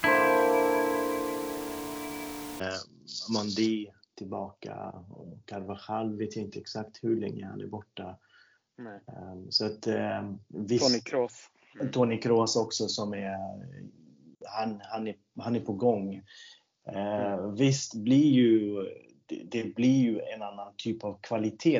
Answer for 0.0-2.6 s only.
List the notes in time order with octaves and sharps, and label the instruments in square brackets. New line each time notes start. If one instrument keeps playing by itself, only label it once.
[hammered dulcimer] D3 A#3 C5 [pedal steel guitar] E4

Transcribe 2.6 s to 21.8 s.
eh, Mandi tillbaka och Carvajal vet jag inte exakt hur länge han är borta. Nej. Ehm, så att visst, Tony Kroos. Tony Kroos också som är han, han, är, han är på gång. Mm. Visst blir ju det, det, blir ju en annan typ av kvalitet